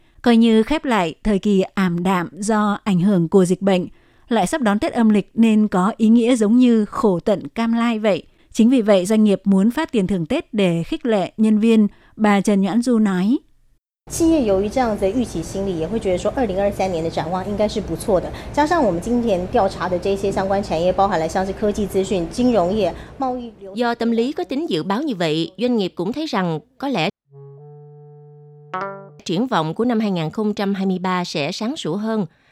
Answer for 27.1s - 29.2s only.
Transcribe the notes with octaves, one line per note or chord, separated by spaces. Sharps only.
C#3
D3
F#3
G3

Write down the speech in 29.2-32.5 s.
triển vọng của năm 2023 sẽ sáng sủa hơn.